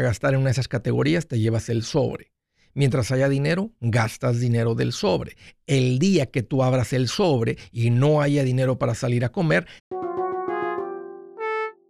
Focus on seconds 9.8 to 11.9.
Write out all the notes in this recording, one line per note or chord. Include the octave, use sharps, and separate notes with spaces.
F#4
F4
F#4
F#4
F4 G#4
F4
G4
A4